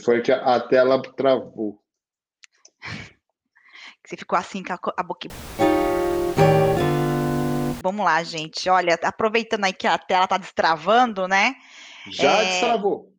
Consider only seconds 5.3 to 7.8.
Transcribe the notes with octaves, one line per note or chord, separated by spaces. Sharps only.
F3 D#4 F4 G4 C#5
A2 D#3 G4 A4 C#5 D5
D3 B3 F4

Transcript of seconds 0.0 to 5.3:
Foi que a, a tela travou. Você ficou assim com a, a boquinha.